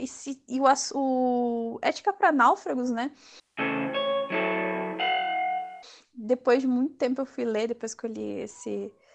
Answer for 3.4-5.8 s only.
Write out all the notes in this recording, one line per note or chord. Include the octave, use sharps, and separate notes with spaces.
C#3 E3 A3 A4
C#5
F#3 E4 A4
F5 F#5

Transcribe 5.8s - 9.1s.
Depois de muito tempo eu fui ler, depois que eu li esse,